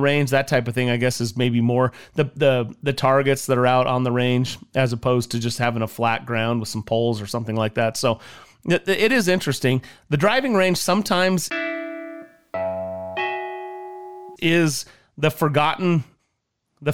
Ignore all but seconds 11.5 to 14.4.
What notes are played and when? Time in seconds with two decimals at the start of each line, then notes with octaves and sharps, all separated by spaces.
11.51 D4 E4 E5
12.54 F#2 E5
13.17 F#4 D#5 E5 G#5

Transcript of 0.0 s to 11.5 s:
range, that type of thing, I guess is maybe more the the the targets that are out on the range as opposed to just having a flat ground with some poles or something like that. So it, is interesting. The driving range sometimes